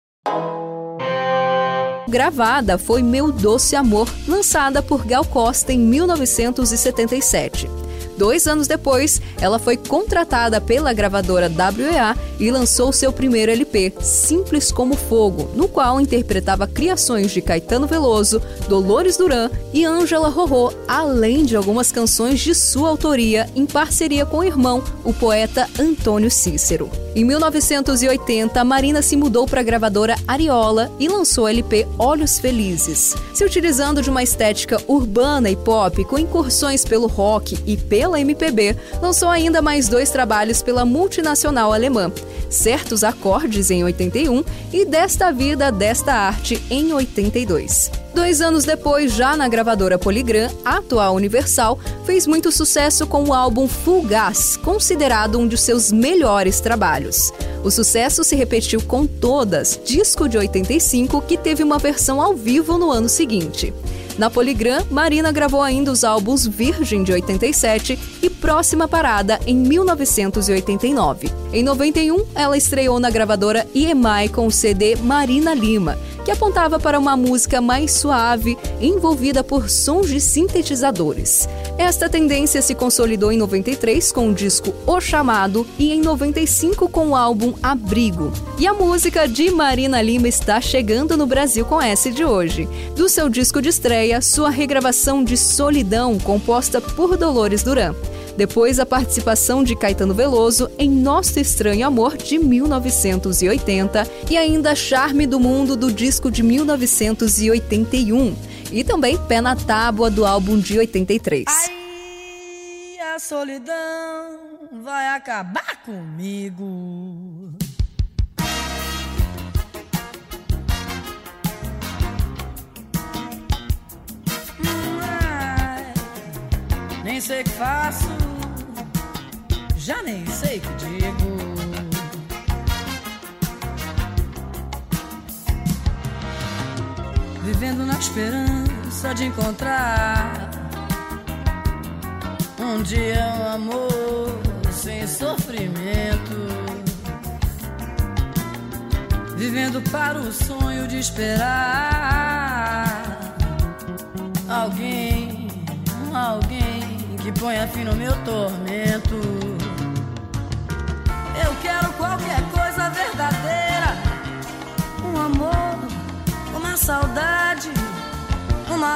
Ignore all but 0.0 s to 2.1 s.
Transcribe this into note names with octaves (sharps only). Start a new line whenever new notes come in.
E3 G#3 E4
C3 F3 C4 C5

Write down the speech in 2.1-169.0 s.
gravada foi Meu Doce Amor, lançada por Gal Costa em 1977. Dois anos depois, ela foi contratada pela gravadora WEA e lançou seu primeiro LP, Simples como Fogo, no qual interpretava criações de Caetano Veloso, Dolores Duran e Ângela Rorô, além de algumas canções de sua autoria em parceria com o irmão, o poeta Antônio Cícero. Em 1980, Marina se mudou para a gravadora Ariola e lançou o LP Olhos Felizes. Se utilizando de uma estética urbana e pop com incursões pelo rock e pela MPB, lançou ainda mais dois trabalhos pela multinacional alemã. Certos Acordes em 81 e Desta Vida, Desta Arte em 82. Dois anos depois, já na gravadora Polygram, atual Universal, fez muito sucesso com o álbum Fugaz, considerado um de seus melhores trabalhos. O sucesso se repetiu com Todas, disco de 85 que teve uma versão ao vivo no ano seguinte. Na Polygram, Marina gravou ainda os álbuns Virgem de 87 e Próxima Parada em 1989. Em 91, ela estreou na gravadora EMI com o CD Marina Lima, que apontava para uma música mais suave, envolvida por sons de sintetizadores. Esta tendência se consolidou em 93 com o disco O Chamado e em 95 com o álbum Abrigo. E a música de Marina Lima está chegando no Brasil com essa de hoje. Do seu disco de estreia, sua regravação de Solidão, composta por Dolores Duran. Depois, a participação de Caetano Veloso em Nosso Estranho Amor, de 1980, e ainda Charme do Mundo, do disco de 1981. E também Pé na Tábua, do álbum de 83. Ai, a solidão vai acabar comigo. Hum, Nem sei o que faço, já nem sei o que digo. Vivendo na esperança de encontrar um dia um amor sem sofrimento. Vivendo para o sonho de esperar alguém, alguém que ponha fim no meu tormento. Qualquer coisa verdadeira, um amor, uma saudade, uma